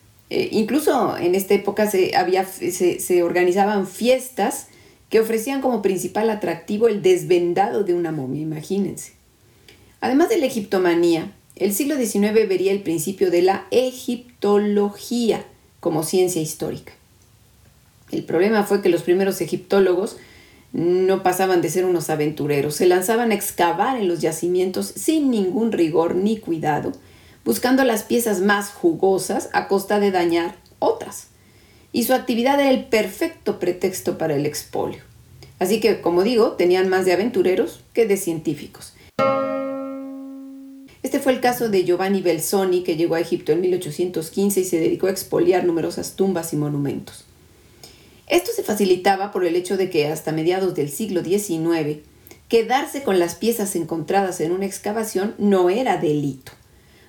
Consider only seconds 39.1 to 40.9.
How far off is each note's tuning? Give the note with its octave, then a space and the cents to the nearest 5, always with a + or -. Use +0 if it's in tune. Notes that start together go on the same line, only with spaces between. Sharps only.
C#4 -45 D#5 +0